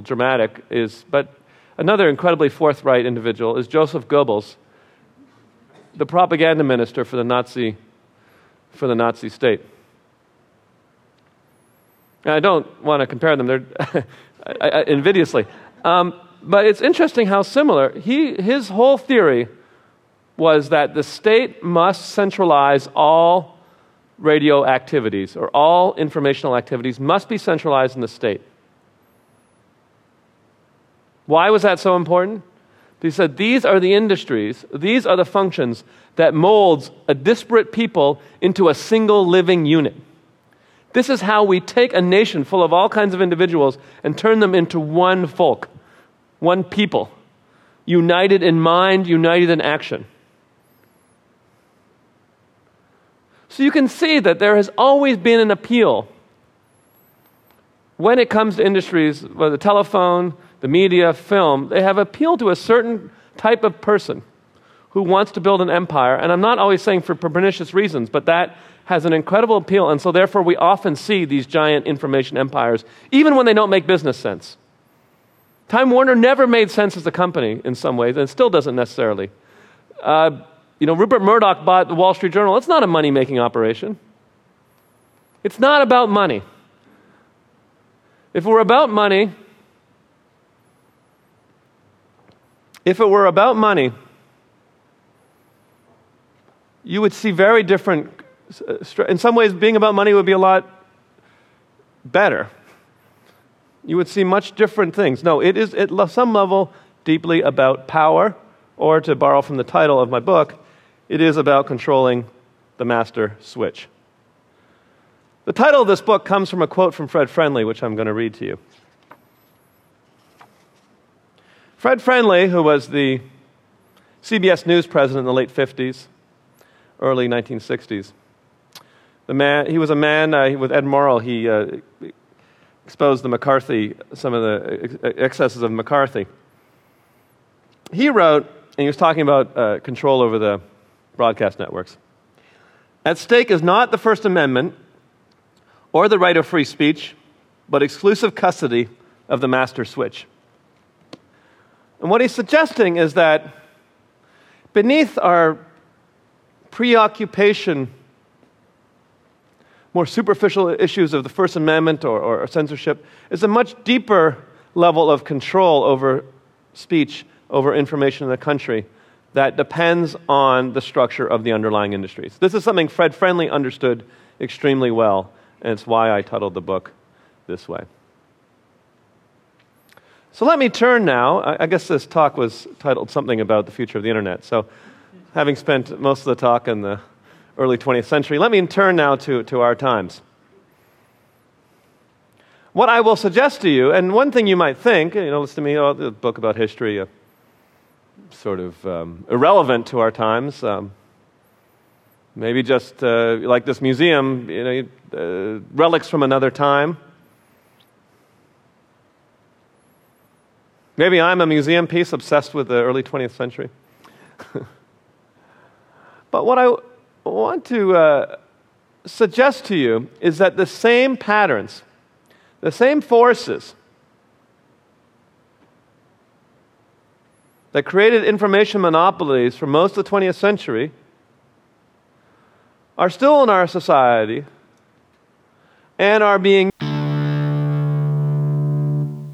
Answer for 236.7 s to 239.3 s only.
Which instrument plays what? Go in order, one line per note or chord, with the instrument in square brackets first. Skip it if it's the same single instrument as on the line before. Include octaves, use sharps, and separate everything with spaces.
[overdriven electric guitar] D2 D3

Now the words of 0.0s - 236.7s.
dramatic, is, but another incredibly forthright individual is Joseph Goebbels, the propaganda minister for the Nazi, for the Nazi state. And I don't want to compare them, they're I, I, invidiously. Um, but it's interesting how similar. He, his whole theory was that the state must centralize all radio activities or all informational activities must be centralized in the state. Why was that so important? He said these are the industries, these are the functions that molds a disparate people into a single living unit. This is how we take a nation full of all kinds of individuals and turn them into one folk, one people, united in mind, united in action. So you can see that there has always been an appeal when it comes to industries, whether the telephone, the media, film, they have appealed to a certain type of person who wants to build an empire. And I'm not always saying for pernicious reasons, but that has an incredible appeal. And so, therefore, we often see these giant information empires, even when they don't make business sense. Time Warner never made sense as a company in some ways, and still doesn't necessarily. Uh, you know, Rupert Murdoch bought the Wall Street Journal. It's not a money making operation. It's not about money. If it were about money, if it were about money, you would see very different. Uh, in some ways, being about money would be a lot better. You would see much different things. No, it is at some level deeply about power, or to borrow from the title of my book, it is about controlling the master switch. The title of this book comes from a quote from Fred Friendly, which I'm going to read to you. Fred Friendly, who was the CBS News president in the late 50s, early 1960s, the man, he was a man uh, with Ed Murrow. He uh, exposed the McCarthy, some of the excesses of McCarthy. He wrote, and he was talking about uh, control over the broadcast networks. At stake is not the First Amendment or the right of free speech, but exclusive custody of the master switch. And what he's suggesting is that beneath our preoccupation, more superficial issues of the First Amendment or, or, censorship, is a much deeper level of control over speech, over information in the country that depends on the structure of the underlying industries. This is something Fred Friendly understood extremely well, and it's why I titled the book this way. So let me turn now. I guess this talk was titled something about the future of the internet. So, having spent most of the talk in the early 20th century, let me turn now to, to our times. What I will suggest to you, and one thing you might think, you know, listen to me, oh, the book about history, uh, sort of um, irrelevant to our times. Um, maybe just uh, like this museum, you know, uh, relics from another time. Maybe I'm a museum piece obsessed with the early 20th century. but what I want to uh, suggest to you is that the same patterns, the same forces, that created information monopolies for most of the 20th century are still in our society and are being